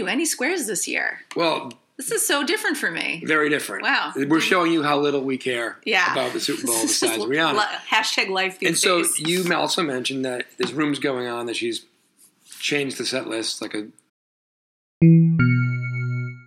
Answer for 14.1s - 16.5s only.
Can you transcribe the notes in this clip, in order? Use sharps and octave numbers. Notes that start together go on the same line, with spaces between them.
E3
B2 F6 C#7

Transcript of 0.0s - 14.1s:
do any squares this year. Well, This is so different for me. very different. Wow. we're showing you how little we care Yeah. about the Super Bowl besides Rihanna. li- Hashtag life And so you also mentioned that there's rooms going on that she's changed the set list like a